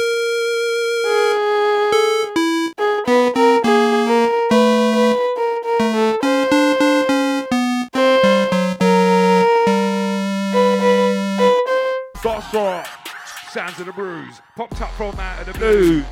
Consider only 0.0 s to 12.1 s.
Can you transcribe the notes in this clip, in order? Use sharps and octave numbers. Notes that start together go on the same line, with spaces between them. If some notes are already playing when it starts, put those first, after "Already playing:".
Already playing: A#4
G#4
A4
E4
G#4
B3 B4
C4 A#4
A#3 G#4
A#4
A3 B4
B4
A#4
A#4
A3
A4
C#4 C5
D4
D4
C#4
B3
C4 C5
G3
F#3
F#3 A#4
G3
B4
B4
B4
C5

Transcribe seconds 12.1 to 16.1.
starstruck. Sounds of the bruise. Popped up from out of the blue.